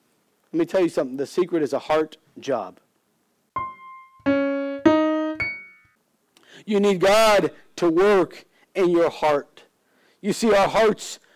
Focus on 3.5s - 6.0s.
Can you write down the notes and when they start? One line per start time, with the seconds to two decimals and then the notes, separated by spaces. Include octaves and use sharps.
3.56 C6
4.26 C#4
4.85 D#4
5.40 C#7